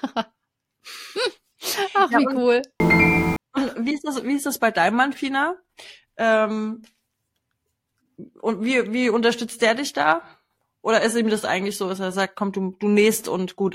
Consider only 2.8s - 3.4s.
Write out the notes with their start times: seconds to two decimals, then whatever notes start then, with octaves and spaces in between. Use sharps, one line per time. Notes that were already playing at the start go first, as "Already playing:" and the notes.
Already playing: F2 E3 A3 C7
2.90 C7
2.99 D7